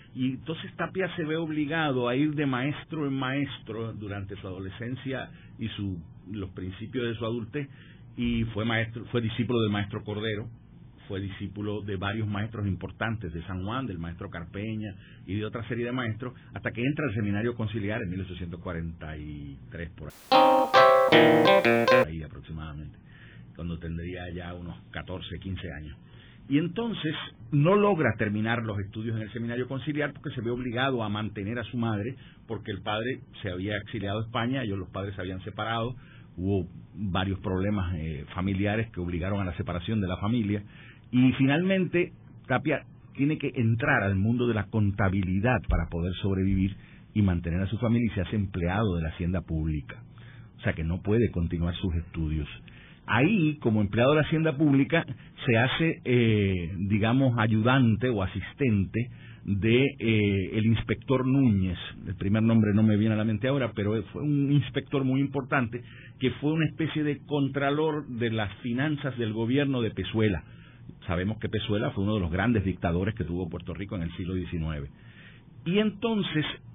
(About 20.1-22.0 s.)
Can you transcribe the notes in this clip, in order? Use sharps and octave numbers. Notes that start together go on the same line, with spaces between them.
C4 C#4 D#4
G4 C5 C#5 E5
A#2 D#3 E3
G3 C5
A#2
B2 C5